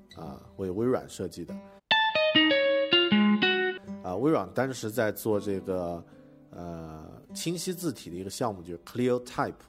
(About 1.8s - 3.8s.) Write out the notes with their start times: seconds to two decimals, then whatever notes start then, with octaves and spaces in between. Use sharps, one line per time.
1.92 A5
2.15 D#5
2.36 D#4
2.51 C#5
2.93 F4
3.12 G#3
3.43 F#4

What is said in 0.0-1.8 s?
啊，为微软设计的